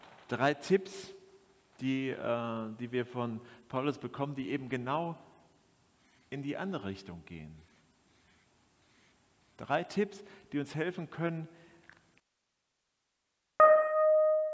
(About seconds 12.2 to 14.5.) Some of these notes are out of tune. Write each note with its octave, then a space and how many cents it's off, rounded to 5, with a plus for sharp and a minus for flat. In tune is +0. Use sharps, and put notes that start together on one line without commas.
D#5 -5